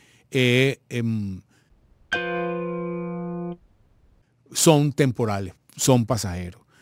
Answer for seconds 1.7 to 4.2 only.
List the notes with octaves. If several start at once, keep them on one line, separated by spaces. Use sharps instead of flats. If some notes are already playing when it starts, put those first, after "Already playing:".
F3 F4 B4 F5 G6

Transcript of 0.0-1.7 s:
eh, em,